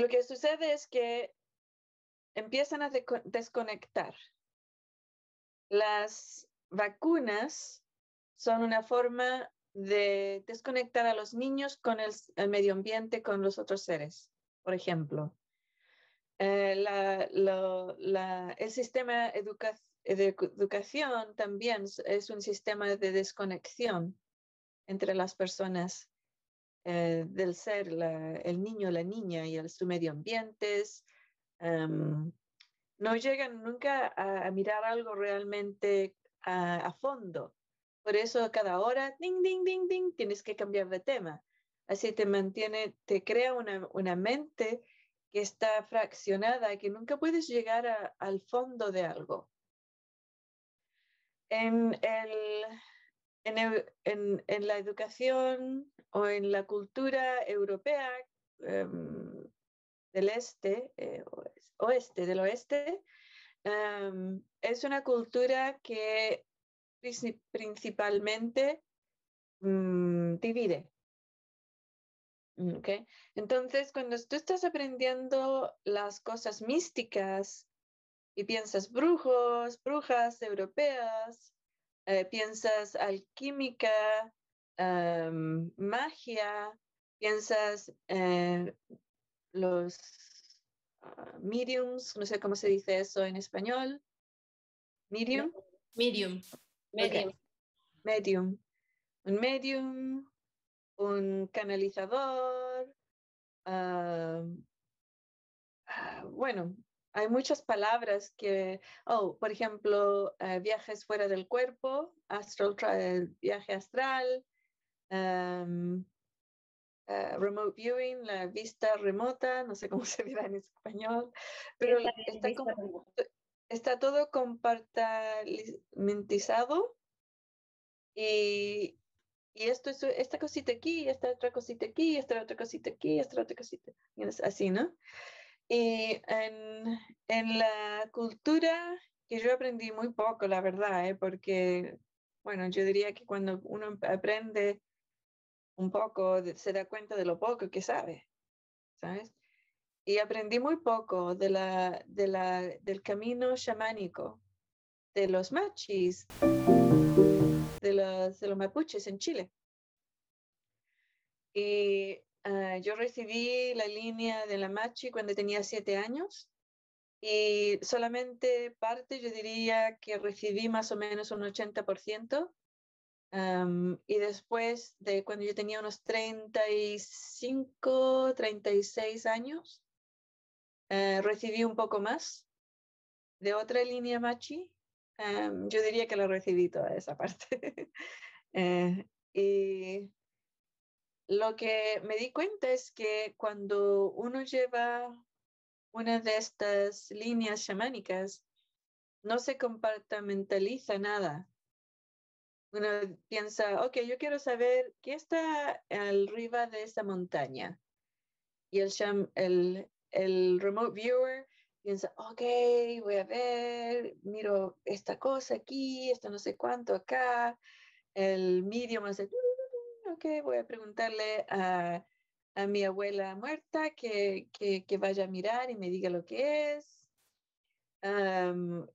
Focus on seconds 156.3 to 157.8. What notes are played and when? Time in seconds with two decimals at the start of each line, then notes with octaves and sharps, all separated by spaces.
156.42 C2 D5
156.67 C3 F3 A#3
156.91 D#2
157.17 D#3 G3
157.40 D#2